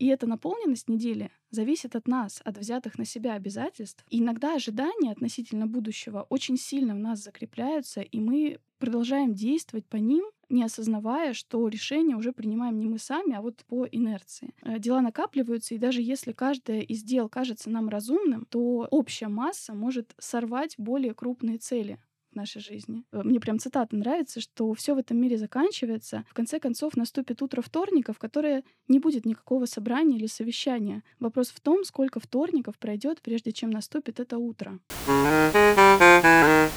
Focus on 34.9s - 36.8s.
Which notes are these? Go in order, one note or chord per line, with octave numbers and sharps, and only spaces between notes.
C#3
D3
D#3
G#3
G3
F3
E3
D3
D#3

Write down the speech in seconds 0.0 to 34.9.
И эта наполненность недели зависит от нас, от взятых на себя обязательств. И иногда ожидания относительно будущего очень сильно в нас закрепляются, и мы продолжаем действовать по ним, не осознавая, что решение уже принимаем не мы сами, а вот по инерции. Э, дела накапливаются, и даже если каждое из дел кажется нам разумным, то общая масса может сорвать более крупные цели нашей жизни. Э, мне прям цитата нравится, что все в этом мире заканчивается. В конце концов наступит утро вторника, в которое не будет никакого собрания или совещания. Вопрос в том, сколько вторников пройдет, прежде чем наступит это утро.